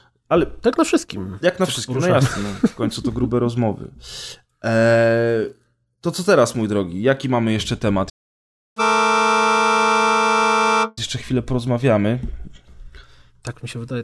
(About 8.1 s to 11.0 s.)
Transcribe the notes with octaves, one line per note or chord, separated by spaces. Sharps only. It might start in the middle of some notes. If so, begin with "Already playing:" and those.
A3 A#4 D6 E6